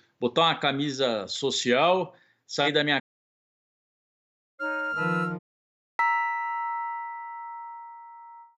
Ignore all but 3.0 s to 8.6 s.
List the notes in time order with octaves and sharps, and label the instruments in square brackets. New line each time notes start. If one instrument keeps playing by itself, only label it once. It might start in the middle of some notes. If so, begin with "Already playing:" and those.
[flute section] D#4 C#5 [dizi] F6
[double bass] D#3 F3 [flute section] B4 A5 E6
[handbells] A#5 E6 B6